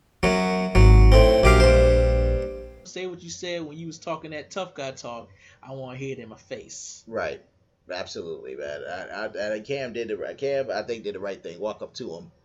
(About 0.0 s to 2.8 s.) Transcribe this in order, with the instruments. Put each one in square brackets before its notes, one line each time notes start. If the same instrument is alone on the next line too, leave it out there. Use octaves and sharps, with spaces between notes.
[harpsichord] F#2 F#3 [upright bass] B3
[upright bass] G#1 [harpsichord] F#3
[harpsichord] A2 C4
[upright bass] A#1 [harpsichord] F#2 G4 F5
[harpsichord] G2 C5